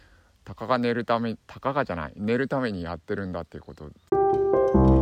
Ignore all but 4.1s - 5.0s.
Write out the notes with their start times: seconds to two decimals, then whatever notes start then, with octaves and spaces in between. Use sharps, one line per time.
4.12 G4
4.33 G4
4.53 C5
4.74 C2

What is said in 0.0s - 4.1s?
たかが寝るためたかがじゃない。寝るためにやってるんだっていうこと